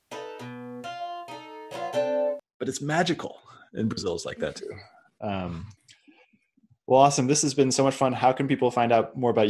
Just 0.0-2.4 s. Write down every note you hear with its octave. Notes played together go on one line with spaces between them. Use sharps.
D#4 A4 B4
B2
F4
D#4 A4
F#3 B3 D#4 F4
C4 D4 A4 G5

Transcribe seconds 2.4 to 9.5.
but it's magical and brazil is like that too um well awesome this has been so much fun how can people find out more about